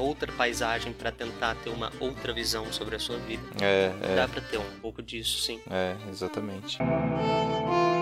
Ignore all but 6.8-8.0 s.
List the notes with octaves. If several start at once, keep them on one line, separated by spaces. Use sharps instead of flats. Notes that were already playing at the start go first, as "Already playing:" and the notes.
Already playing: D2 C3 E3
A4
E3 F4